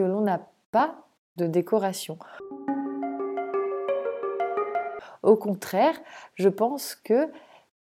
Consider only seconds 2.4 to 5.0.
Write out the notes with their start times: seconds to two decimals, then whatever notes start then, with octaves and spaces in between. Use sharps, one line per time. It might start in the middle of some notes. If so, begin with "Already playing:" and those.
Already playing: G4
2.51 C#4
2.68 C#4
2.86 G4
3.03 F5
3.19 G4
3.37 F5
3.54 G4
3.71 C#5
3.88 C#5
4.05 A#4
4.23 G4
4.40 F5
4.57 G#4
4.75 F5